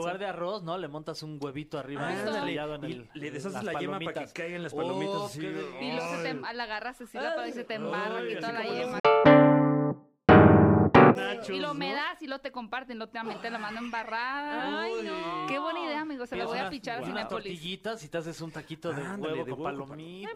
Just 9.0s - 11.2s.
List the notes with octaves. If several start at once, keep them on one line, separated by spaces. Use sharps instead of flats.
A4 D5 F5
D3 C4 D4 D5
F#2 A2 D#3 G3 G#3 F#5
B2 D3 F#3 A#3 G4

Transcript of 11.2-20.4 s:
nachos, y lo me das y lo te comparten, lo te meten la mano embarrada. Ay, no. Qué buena idea, amigo. Se la voy a unas- fichar a Cinépolis. tortillitas y te haces un taquito de Ándale, huevo de con huevo palomitas.